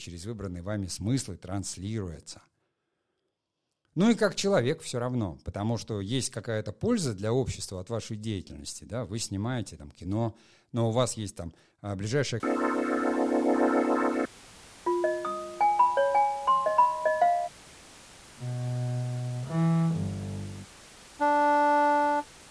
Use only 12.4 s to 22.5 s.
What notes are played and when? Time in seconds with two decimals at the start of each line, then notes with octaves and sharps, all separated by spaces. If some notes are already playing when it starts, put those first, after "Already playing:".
12.43 B3 C#4 D#4 F4 A4
14.86 F4
15.04 D#5
15.25 D#6
15.61 G#5
15.79 B5
15.97 C#5
16.15 G#5
16.47 C6
16.66 D#5
16.78 B5
17.05 D#5
17.22 F5
18.39 B2
19.47 E3
19.96 G1
21.20 D4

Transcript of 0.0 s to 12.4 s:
через выбранные вами смыслы транслируется. Ну и как человек все равно, потому что есть какая-то польза для общества от вашей деятельности, да, вы снимаете там кино, но у вас есть там а, ближайшая